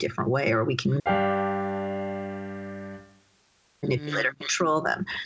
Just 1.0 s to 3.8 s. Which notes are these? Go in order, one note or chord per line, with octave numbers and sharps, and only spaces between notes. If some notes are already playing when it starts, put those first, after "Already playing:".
G2 D4 G4 F5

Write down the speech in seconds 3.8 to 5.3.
manipulate or control them.